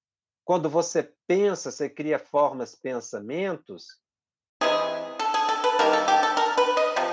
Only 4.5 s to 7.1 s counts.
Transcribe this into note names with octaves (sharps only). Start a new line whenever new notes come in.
C3 E3 G#3 G#4
A4
G#4
A4
B4
D#3 G3 A#3 A#4
A4
G4
A4
A#4
B4
D#5
C3 F3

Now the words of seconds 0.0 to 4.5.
quando você pensa, você cria formas, pensamentos,